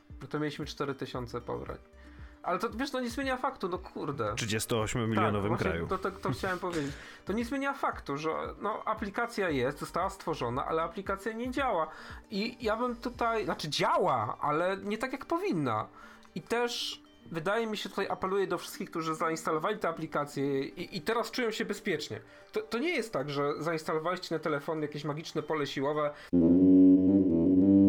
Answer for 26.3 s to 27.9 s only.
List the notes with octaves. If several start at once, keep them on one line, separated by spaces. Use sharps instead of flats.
F2
E2
F2
F#2
F#2
G2
F#2
E2
F#2
F#2
G2